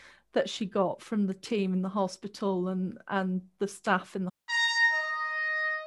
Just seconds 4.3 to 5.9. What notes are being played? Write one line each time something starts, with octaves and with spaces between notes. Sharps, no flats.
A#5
D#5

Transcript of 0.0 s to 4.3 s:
that she got from the team in the hospital and and the staff in the